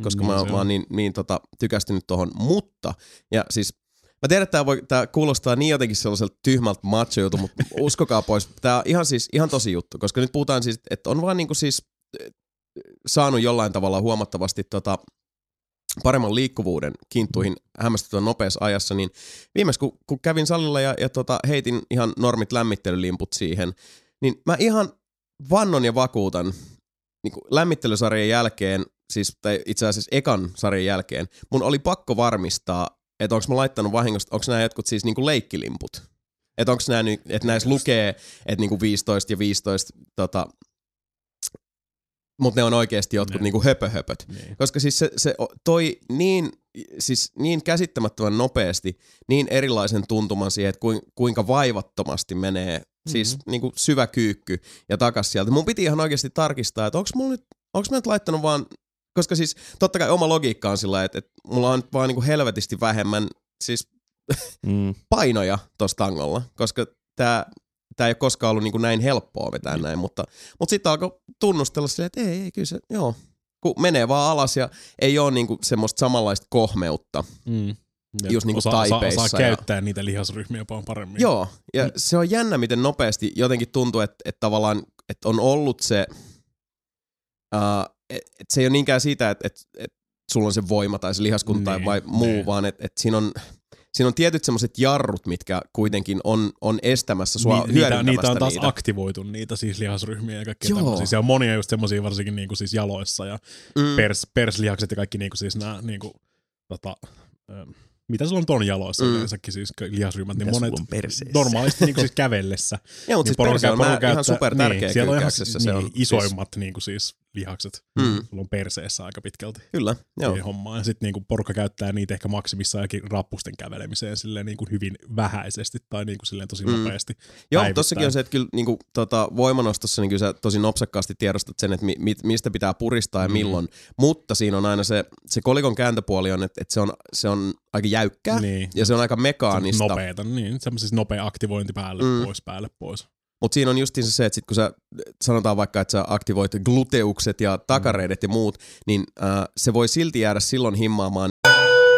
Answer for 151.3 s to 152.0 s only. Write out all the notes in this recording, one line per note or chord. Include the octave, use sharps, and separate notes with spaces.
B4